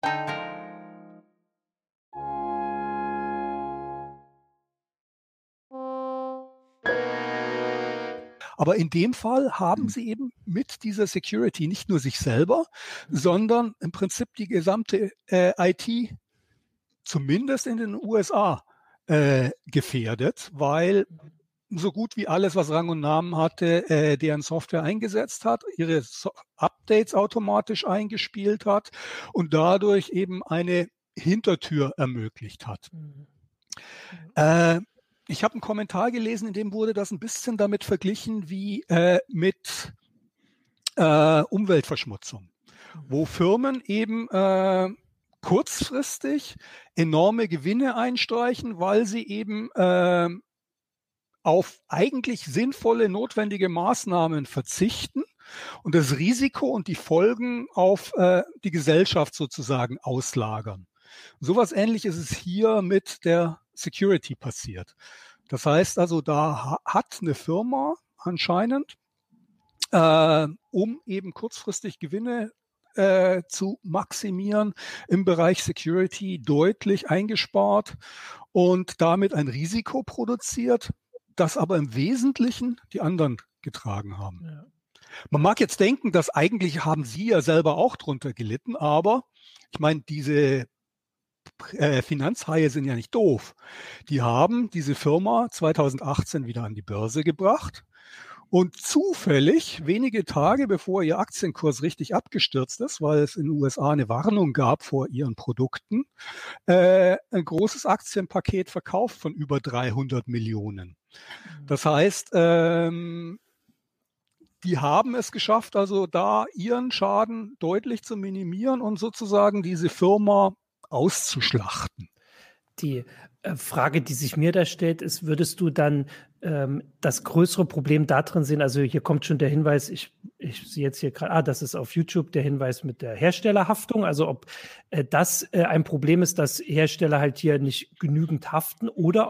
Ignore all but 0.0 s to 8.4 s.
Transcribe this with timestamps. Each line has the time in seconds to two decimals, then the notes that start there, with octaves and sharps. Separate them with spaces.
0.03 D3 D#4 A4 G5
0.27 F3 G#3 A#4
2.15 C#2 F4 G#5
5.73 C4
6.86 B2 A#3 D#4 F#4 B4 G#6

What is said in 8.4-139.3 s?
aber in dem Fall haben sie eben mit dieser Security nicht nur sich selber, sondern im Prinzip die gesamte äh, IT, zumindest in den USA, äh, gefährdet, weil so gut wie alles, was Rang und Namen hatte, äh, deren Software eingesetzt hat, ihre so Updates automatisch eingespielt hat und dadurch eben eine Hintertür ermöglicht hat. Mhm. Äh, ich habe einen Kommentar gelesen, in dem wurde das ein bisschen damit verglichen wie äh, mit äh, Umweltverschmutzung, wo mhm. Firmen eben äh, kurzfristig enorme Gewinne einstreichen, weil sie eben äh, auf eigentlich sinnvolle, notwendige Maßnahmen verzichten und das Risiko und die Folgen auf äh, die Gesellschaft sozusagen auslagern. Sowas ähnliches ist hier mit der Security passiert. Das heißt also, da hat eine Firma anscheinend, äh, um eben kurzfristig Gewinne äh, zu maximieren im Bereich Security deutlich eingespart und damit ein Risiko produziert, das aber im Wesentlichen die anderen getragen haben. Ja. Man mag jetzt denken, dass eigentlich haben sie ja selber auch drunter gelitten, aber ich meine, diese äh, Finanzhaie sind ja nicht doof. Die haben diese Firma 2018 wieder an die Börse gebracht und zufällig, wenige Tage bevor ihr Aktienkurs richtig abgestürzt ist, weil es in den USA eine Warnung gab vor ihren Produkten, äh, ein großes Aktienpaket verkauft von über 300 Millionen. Mhm. Das heißt, ähm, die haben es geschafft, also da ihren Schaden deutlich zu minimieren und sozusagen diese Firma auszuschlachten. Die äh, Frage, die sich mir da stellt, ist, würdest du dann ähm, das größere Problem darin sehen? Also hier kommt schon der Hinweis, ich ich sehe jetzt hier gerade, ah, das ist auf YouTube der Hinweis mit der Herstellerhaftung. Also ob äh, das äh, ein Problem ist, dass Hersteller halt hier nicht genügend haften oder